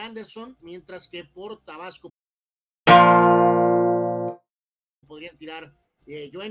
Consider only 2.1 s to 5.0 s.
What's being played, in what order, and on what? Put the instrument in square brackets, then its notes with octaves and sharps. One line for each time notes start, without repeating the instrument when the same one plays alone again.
[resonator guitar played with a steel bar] A#2 F3